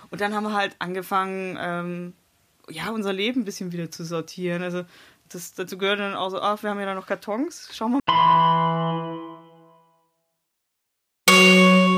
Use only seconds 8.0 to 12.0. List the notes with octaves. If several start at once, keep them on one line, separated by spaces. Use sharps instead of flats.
E3 B5 C6
F#3 C#5